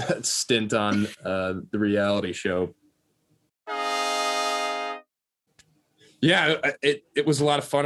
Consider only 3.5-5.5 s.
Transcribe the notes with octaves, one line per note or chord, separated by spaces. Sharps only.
C4 D#4 G#4 D#5 F5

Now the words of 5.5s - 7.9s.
Yeah, it it was a lot of fun.